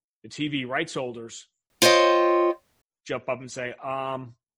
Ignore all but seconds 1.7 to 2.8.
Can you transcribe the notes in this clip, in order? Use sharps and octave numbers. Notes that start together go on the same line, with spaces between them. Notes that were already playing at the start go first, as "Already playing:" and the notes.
F4 C5 C#5 D#5 G5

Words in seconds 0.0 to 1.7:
the TV rights holders